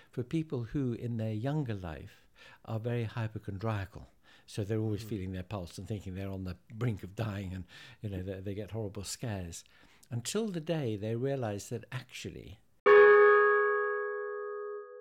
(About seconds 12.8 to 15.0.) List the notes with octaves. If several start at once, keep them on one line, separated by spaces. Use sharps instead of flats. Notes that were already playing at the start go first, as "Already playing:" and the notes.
G#4 B4 C#6 D#6 G#6 A6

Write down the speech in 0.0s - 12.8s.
for people who, in their younger life, are very hypochondriacal. So they're always mm. feeling their pulse and thinking they're on the brink of dying and, you know, they, they get horrible scares. Until the day they realize that actually